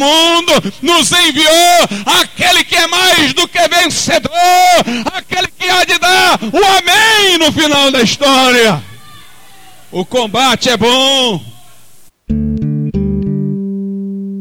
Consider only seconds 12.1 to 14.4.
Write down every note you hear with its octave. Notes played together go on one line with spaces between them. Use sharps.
D2 A3
D3
D2 G3
D3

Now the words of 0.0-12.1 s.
mundo. Nos enviou aquele que é mais do que vencedor, aquele que há de dar o amém no final da história. O combate é bom,